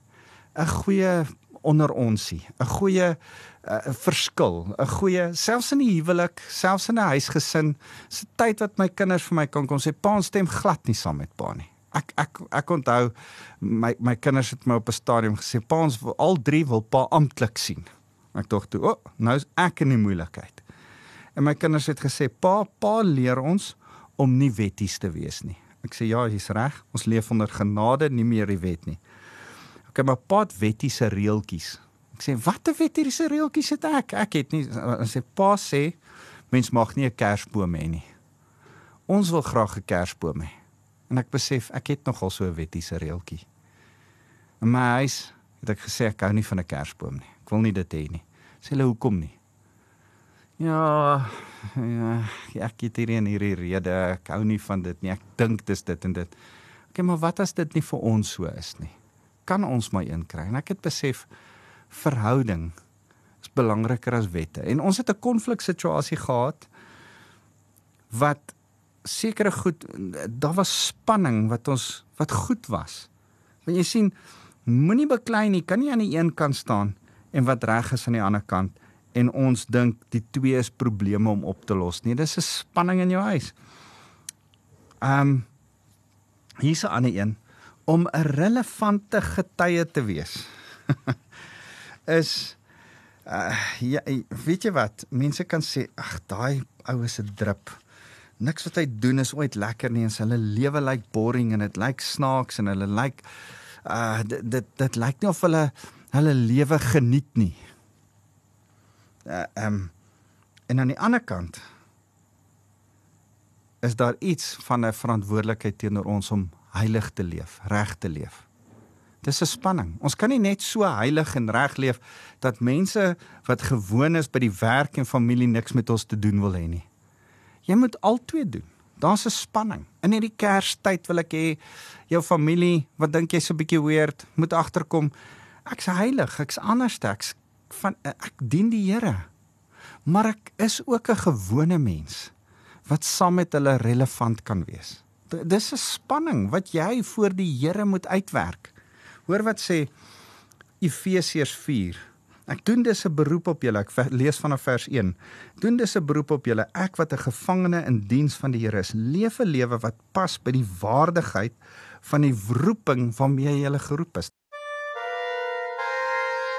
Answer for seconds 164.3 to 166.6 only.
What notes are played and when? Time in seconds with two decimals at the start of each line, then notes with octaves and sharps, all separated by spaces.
164.53 D5 D6
164.95 A#4 B4 F5
165.78 A#4 C5 G#5 A#5 C6